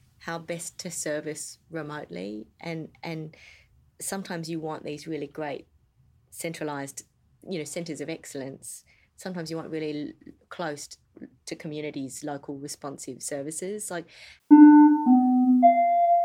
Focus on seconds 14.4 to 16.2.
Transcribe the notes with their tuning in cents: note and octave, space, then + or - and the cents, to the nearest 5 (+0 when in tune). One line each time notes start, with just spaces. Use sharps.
D4 +25
B3 +35
F5 -15